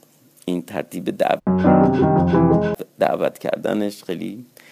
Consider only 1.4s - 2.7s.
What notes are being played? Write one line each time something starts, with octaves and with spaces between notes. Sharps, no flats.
F#2
D#3 F#3 B3 D4
C3
D#3 G3
F2
C3 E3
G#3